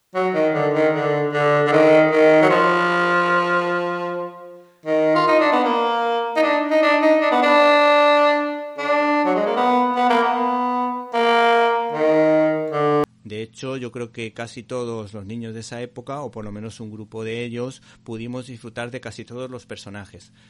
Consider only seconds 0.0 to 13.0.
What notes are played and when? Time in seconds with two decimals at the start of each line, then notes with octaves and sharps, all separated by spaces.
0.15 F#3
0.34 D#3
0.54 D3
0.74 D#3
0.93 D3
1.33 D3
1.67 D3
1.72 D#3
2.11 D#3
2.42 F#3
2.50 F3
4.85 D#3
5.15 F4
5.27 D#4
5.40 D4
5.52 B3
5.64 A#3
6.36 D#4
6.43 D4
6.71 D#4
6.82 D4
7.02 D#4
7.21 D4
7.31 B3
7.42 D4
8.78 D4
9.25 F#3
9.35 G#3
9.46 A#3
9.56 B3
9.96 B3
10.09 A#3
10.24 B3
11.14 A#3
11.92 D#3
12.70 D3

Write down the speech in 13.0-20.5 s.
de hecho, yo creo que casi todos los niños de esa época, o por lo menos un grupo de ellos, pudimos disfrutar de casi todos los personajes,